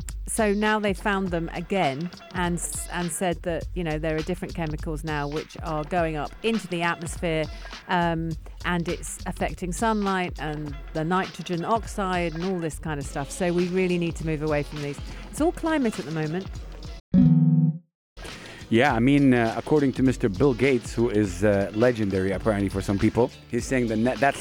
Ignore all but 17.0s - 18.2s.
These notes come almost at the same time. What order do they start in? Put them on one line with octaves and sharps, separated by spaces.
F#3 B3 D#3 F3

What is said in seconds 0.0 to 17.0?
so now they found them again and and said that you know there are different chemicals now which are going up into the atmosphere um, and it's affecting sunlight and the nitrogen oxide and all this kind of stuff. So we really need to move away from these. It's all climate at the moment.